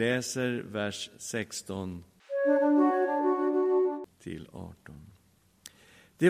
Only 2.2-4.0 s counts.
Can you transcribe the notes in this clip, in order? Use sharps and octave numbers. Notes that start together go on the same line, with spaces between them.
C#5
D4
D4
F#4
C#5
D4
F#4
D4
F#4
D4
D4